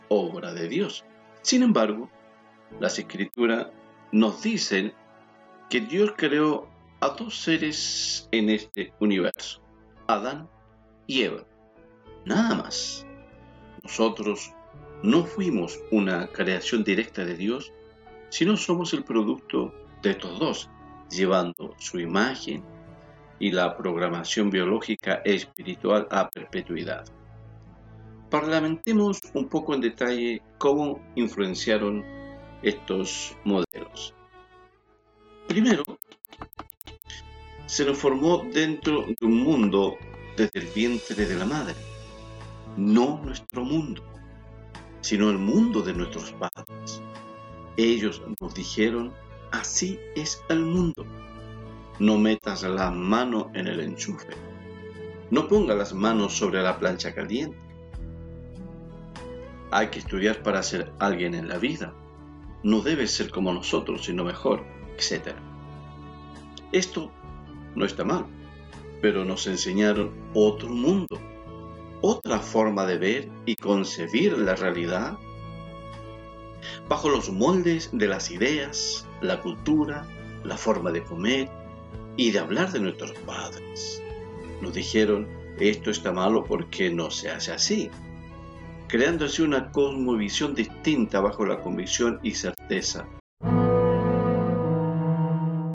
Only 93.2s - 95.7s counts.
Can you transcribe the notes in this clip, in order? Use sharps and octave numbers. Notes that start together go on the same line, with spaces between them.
A1 F3 A3 B3
D#3 E3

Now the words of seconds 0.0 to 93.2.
obra de Dios. Sin embargo, las escrituras nos dicen que Dios creó a dos seres en este universo, Adán y Eva. Nada más. Nosotros no fuimos una creación directa de Dios, sino somos el producto de estos dos, llevando su imagen y la programación biológica e espiritual a perpetuidad. Parlamentemos un poco en detalle cómo influenciaron estos modelos. Primero, se nos formó dentro de un mundo desde el vientre de la madre, no nuestro mundo, sino el mundo de nuestros padres. Ellos nos dijeron, así es el mundo no metas la mano en el enchufe. No ponga las manos sobre la plancha caliente. Hay que estudiar para ser alguien en la vida. No debe ser como nosotros, sino mejor, etc. Esto no está mal, pero nos enseñaron otro mundo, otra forma de ver y concebir la realidad bajo los moldes de las ideas, la cultura, la forma de comer, y de hablar de nuestros padres. Nos dijeron, esto está malo porque no se hace así, creando así una cosmovisión distinta bajo la convicción y certeza